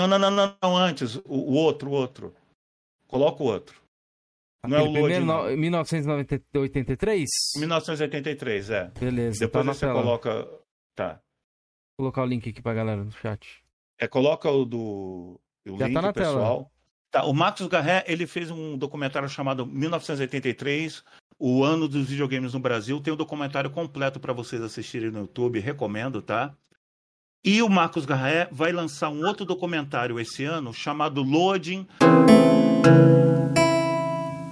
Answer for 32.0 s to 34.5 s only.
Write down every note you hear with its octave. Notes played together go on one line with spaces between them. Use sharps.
C#3 E3 C4
A3
C#3 E3
E4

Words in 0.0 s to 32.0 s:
Não, não, não, não, não, antes. O, o outro, o outro. Coloca o outro. Não é o Aquele Load, primeiro, não. no- 1983? 1983, é. Beleza, Depois tá você tela. coloca. Tá. Vou colocar o link aqui pra galera no chat. É, coloca o do o Já link tá na tela. pessoal. Tá, o Marcos Garré, ele fez um documentário chamado 1983, o ano dos videogames no Brasil. Tem o documentário completo para vocês assistirem no YouTube, recomendo, tá? E o Marcos Garré vai lançar um outro documentário esse ano chamado Loading